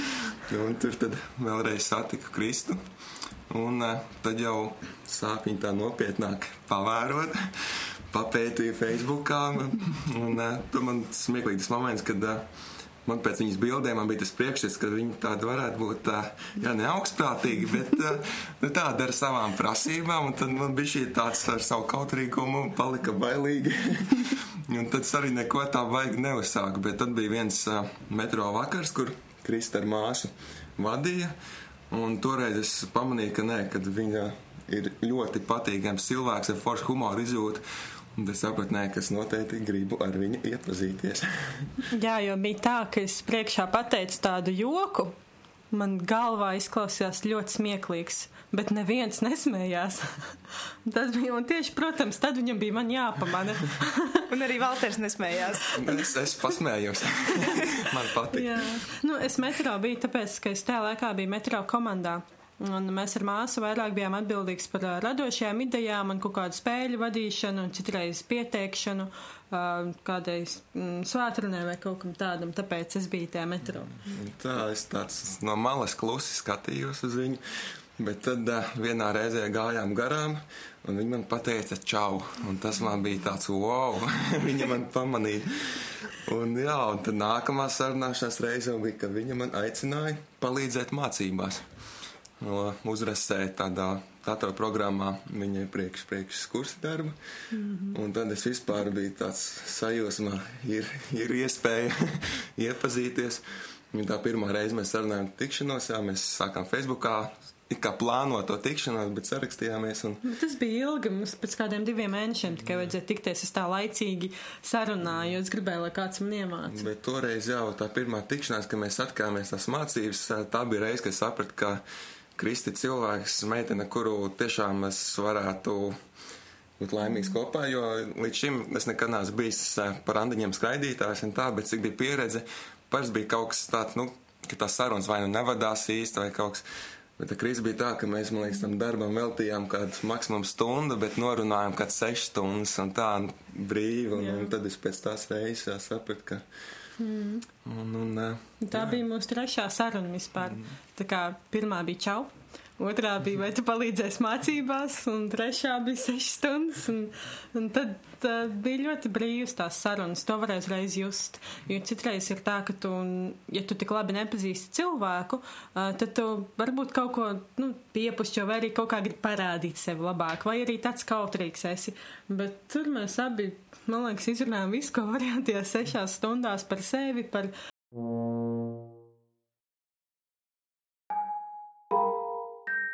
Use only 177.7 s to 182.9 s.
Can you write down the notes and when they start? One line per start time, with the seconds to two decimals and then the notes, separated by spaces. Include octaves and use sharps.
177.94 A#2
181.10 G#5
181.91 G#4 A#4 F5 G5 A#5 B5
182.67 G6 A#6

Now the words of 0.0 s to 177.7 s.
un tur tad vēlreiz satiku Kristu. Un uh, tad jau sāk viņu tā nopietnāk pavērot, papētīju Facebookā. Un uh, tur man smieklīgs moments, kad uh, man pēc viņas bildēm man bija tas priekšstats, ka viņi tādi varētu būt jā, ne augstprātīgi, bet nu, tādi ar savām prasībām. Un tad man bija šī tāds ar savu kautrīgumu palika bailīgi. un tad arī neko tā baigi neuzsāku. Bet tad bija viens metro vakars, kur Krista ar māsu vadīja. Un toreiz es pamanīju, ka nē, kad viņa ir ļoti patīkams cilvēks ar foršu humoru izjūtu. Es sapratu, nē, ka es noteikti gribu ar viņu iepazīties. Jā, jo bija tā, ka es priekšā pateicu tādu joku. Man galvā izklausījās ļoti smieklīgs, bet neviens nesmējās. Tas bija un tieši, protams, tad viņam bija man jāpamana. un arī Valters nesmējās. es, es pasmējos. man patīk. Jā. Nu, es metro biju, tāpēc, ka es tajā laikā biju metro komandā. Un mēs ar māsu vairāk bijām atbildīgs par radošajām idejām un kaut kādu spēļu vadīšanu, un citreiz pieteikšanu, kādai mm, svētrunē vai kaut kam tādam, tāpēc es biju tajā metro. Tā, es tāds no malas klusi skatījos uz viņu, bet tad vienā reizē gājām garām, un viņa man pateica čau, un tas man bija tāds wow, viņa man pamanīja. Un jā, un tad nākamā sarunāšanās reize bija, ka viņa man aicināja palīdzēt mācībās no uzrasē tādā datorprogrammā viņai priekš, priekš kursa darbu. Mm -hmm. Un tad es vispār biju tāds sajūsmā, ir, ir iespēja iepazīties. Un tā pirmā reize mēs sarunājām tikšanos, jā, mēs sākām Facebookā. It kā plānot to tikšanos, bet sarakstījāmies. Un... Tas bija ilgi. Mums pēc kādiem diviem mēnešiem tikai vajadzēja tikties. Es tā laicīgi sarunāju, jo es gribēju, lai kāds man iemācītu. Bet toreiz jau tā pirmā tikšanās, kad mēs atkāpāmies tās mācības, tā bija reize, kad sapratu, ka Kristi cilvēks, meitene, kuru tiešām es varētu būt laimīgs kopā, jo līdz šim es nekad neesmu bijis eh, par randiņiem skraidītājs un tā, bet cik bija pieredze, parasti bija kaut kas tāds, nu, ka tās sarunas vai nu nevadās īsti vai kaut kas. Bet Krīsu bija tā, ka mēs, man liekas, tam darbam veltījām kādu maksimumu stundu, bet norunājām kādu sešas stundas un tā brīvi. Un, un tad es pēc tās reizes sapratu, ka Mm. Un, un, tā jā. bija mūsu trešā saruna vispār. Mm. Tā kā pirmā bija čau, Otrā bija, vai tu palīdzēsi mācībās, un trešā bija sešas stundas. Un, un tad uh, bija ļoti brīvas tās sarunas. To varēja uzreiz just. Jo citreiz ir tā, ka tu, ja tu tik labi nepazīsti cilvēku, tad tu varbūt kaut ko nu, piepušķo, vai arī kaut kā gribi parādīt sevi labāk, vai arī tāds kautrīgs esi. Bet tur mēs abi, man liekas, izrunājām visu, ko varējām tajās sešās stundās par sevi, par